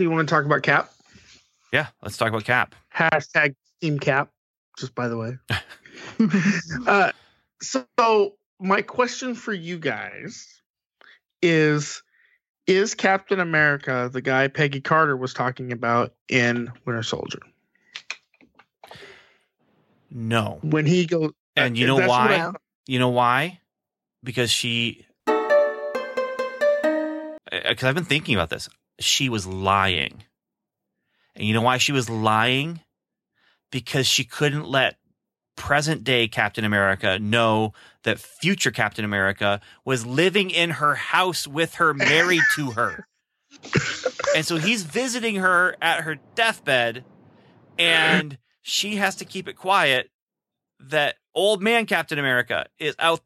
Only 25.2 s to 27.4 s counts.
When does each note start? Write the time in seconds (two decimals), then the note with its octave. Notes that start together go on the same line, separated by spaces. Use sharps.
25.27 D#4 F#4 A4 D#5
25.50 D5
25.95 C5
26.17 C5
26.39 C5
26.61 D5
26.83 D#4 D#5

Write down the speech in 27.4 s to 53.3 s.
uh, because I've been thinking about this. She was lying. And you know why she was lying? Because she couldn't let present day Captain America know that future Captain America was living in her house with her, married to her. And so he's visiting her at her deathbed, and she has to keep it quiet that old man Captain America is out